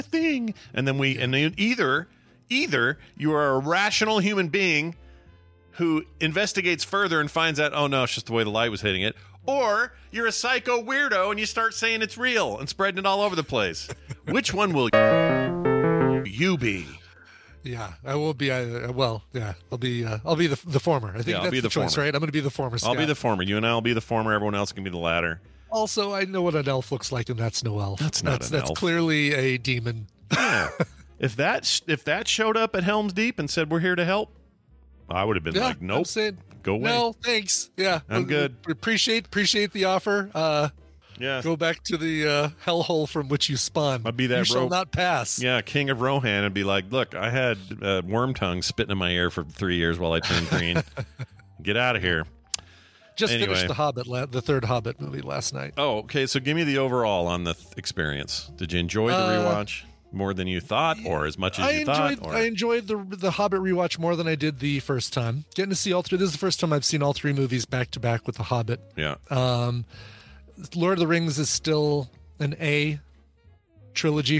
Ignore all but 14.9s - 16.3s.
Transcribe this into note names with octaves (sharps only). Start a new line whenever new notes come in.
A2 C#5 D#5
E3
C3
F3
C3 A4
E3
C3